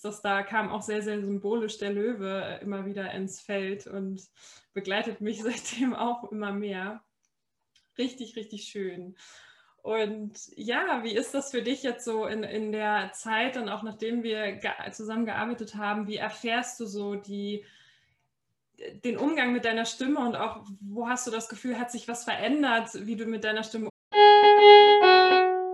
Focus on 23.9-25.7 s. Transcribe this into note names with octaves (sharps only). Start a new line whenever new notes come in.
G#4
G#4
F#4